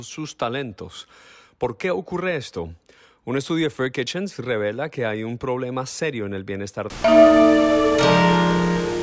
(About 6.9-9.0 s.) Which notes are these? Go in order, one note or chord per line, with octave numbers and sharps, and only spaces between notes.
A#3 D#4 A4 D5 E5
F3 G#3 A#4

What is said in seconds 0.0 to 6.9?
sus talentos. ¿Por qué ocurre esto? Un estudio de Fair Kitchens revela que hay un problema serio en el bienestar